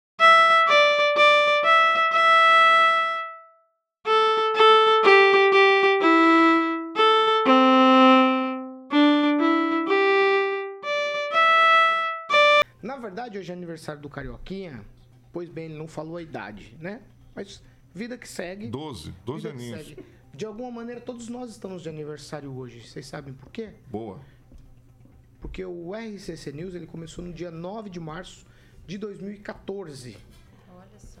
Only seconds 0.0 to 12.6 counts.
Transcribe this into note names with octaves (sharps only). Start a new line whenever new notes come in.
E5
D5
D5
E5
E5
A4
A4
G4
G4
E4
A4
C4
D4
E4
G4
D5
E5
D5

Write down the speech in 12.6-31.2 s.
Na verdade, hoje é aniversário do Carioquinha. Pois bem, ele não falou a idade, né? Mas vida que segue. 12, 12 vida que aninhos. De alguma maneira, todos nós estamos de aniversário hoje. Vocês sabem por quê? Boa. Porque o RCC News ele começou no dia 9 de março de 2014. Olha só.